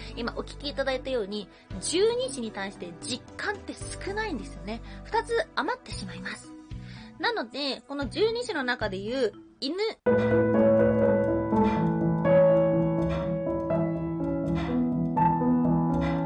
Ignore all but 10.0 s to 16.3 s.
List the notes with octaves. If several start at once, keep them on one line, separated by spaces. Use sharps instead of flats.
A2 B4
E4 B4
A2 C#5
E4 B4
C#5
A3 B4
E4
A3
E3
E3
E3 C#5
E4
E3
E3
E3
E4
E3 E5
E4
C#4
E3
B3
E3
E3 A5
B3
E3
C#4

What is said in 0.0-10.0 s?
今お聞きいただいたように、12時に対して実感って少ないんですよね。2つ余ってしまいます。なので、この12時の中で言う、犬、